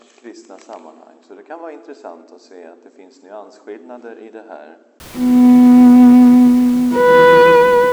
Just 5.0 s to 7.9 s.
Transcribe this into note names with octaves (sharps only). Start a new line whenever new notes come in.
B3
B4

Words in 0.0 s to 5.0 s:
kristna sammanhang. Så det kan vara intressant att se att det finns nyansskillnader i det här,